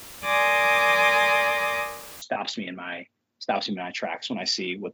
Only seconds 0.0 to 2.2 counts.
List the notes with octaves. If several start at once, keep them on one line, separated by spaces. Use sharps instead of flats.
A#4 D5 G#5 C6 D6 D#6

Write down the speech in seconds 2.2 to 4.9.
stops me in my, stops me in my tracks when I see what